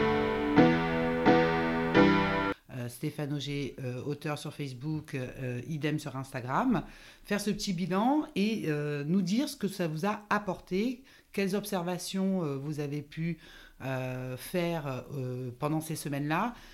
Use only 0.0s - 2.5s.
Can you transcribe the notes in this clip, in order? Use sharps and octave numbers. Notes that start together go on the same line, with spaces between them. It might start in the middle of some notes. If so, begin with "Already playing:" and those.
Already playing: G2 D3 A3
E2 E3 B3
E2 E3 B3
G2 E3 G3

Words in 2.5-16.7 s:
euh, Stéphane Auger, euh, auteur sur Facebook, idem sur Instagram, faire ce petit bilan et nous dire ce que ça vous a apporté, quelles observations vous avez pu faire pendant ces semaines-là,